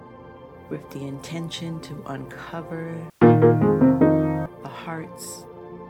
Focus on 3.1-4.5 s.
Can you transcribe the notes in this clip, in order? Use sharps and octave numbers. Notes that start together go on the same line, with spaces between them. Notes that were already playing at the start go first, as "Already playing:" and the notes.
A#2 D#3 A#3
A#2 A#3
F2 G#3
C3 C4
F2 D#3 D#4